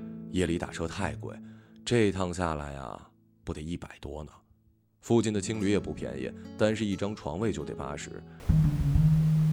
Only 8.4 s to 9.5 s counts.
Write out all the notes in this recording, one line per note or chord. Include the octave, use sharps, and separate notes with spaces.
D#3
D3
C#3
D#3